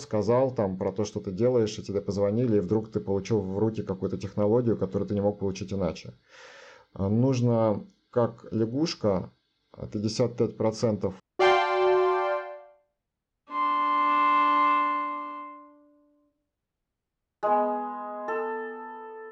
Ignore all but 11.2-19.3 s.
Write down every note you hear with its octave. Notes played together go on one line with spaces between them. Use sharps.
F#4 D5 F5 G5 A5 C6
D4 C6
G#3 B3
A4